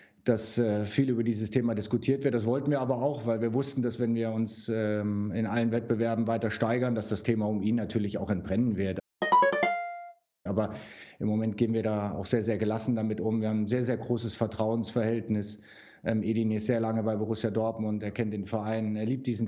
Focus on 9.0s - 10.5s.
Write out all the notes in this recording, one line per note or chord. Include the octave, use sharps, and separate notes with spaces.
D#5
B5
C#5
D5
F5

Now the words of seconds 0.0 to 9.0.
dass äh, viel über dieses Thema diskutiert wird. Das wollten wir aber auch, weil wir wussten, dass wenn wir uns ähm, in allen Wettbewerben weiter steigern, dass das Thema um ihn natürlich auch entbrennen wird.